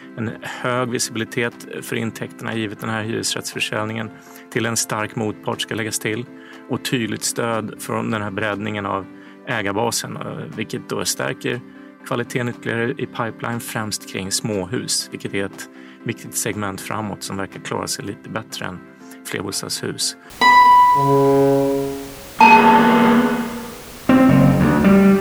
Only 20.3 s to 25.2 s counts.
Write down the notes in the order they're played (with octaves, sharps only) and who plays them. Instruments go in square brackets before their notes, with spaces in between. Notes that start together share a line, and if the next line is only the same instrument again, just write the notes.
[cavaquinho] B5
[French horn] C#3
[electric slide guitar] A#3 B3 G#4 [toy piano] A5
[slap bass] C4
F#1
D2
G3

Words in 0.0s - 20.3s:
en hög visibilitet för intäkterna givet den här hyresrättsförsäljningen till en stark motpart ska läggas till och tydligt stöd från den här breddningen av ägarbasen, eh, vilket då stärker kvaliteten ytterligare i pipeline, främst kring småhus, vilket är ett viktigt segment framåt som verkar klara sig lite bättre än flerbostadshus.